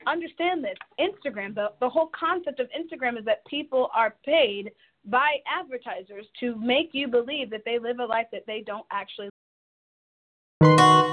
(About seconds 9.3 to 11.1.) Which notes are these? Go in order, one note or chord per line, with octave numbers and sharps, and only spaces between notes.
D#3 B4 C6
F#4